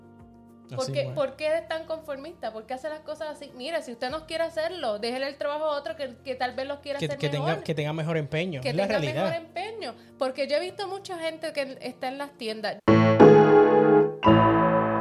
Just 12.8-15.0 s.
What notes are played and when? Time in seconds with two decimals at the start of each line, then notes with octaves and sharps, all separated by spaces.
12.88 A2 E3
13.19 D#3 G#3 A3 F4 G#4 B4
14.23 A1 A2 B5 F7